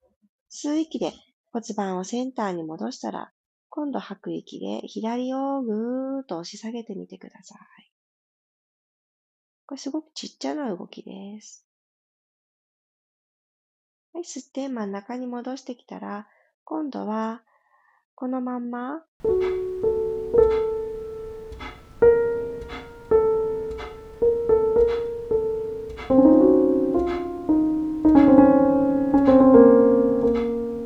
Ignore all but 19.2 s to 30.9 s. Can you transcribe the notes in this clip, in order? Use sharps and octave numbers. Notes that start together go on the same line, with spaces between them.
A4
F#4
A4
A#4
A4
A#4
A4
A#4
A4
A#4
A4
C4
C#4
D#4
F4
F#4
F4
D#4
D#4
C#4
C4
C#4
C#4
C4
C4
A#3
A#3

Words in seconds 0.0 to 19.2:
吸う息で骨盤をセンターに戻したら、今度吐く息で左をぐーっと押し下げてみてください。これすごくちっちゃな動きです。はい、吸って真ん中に戻してきたら、今度はこのまんま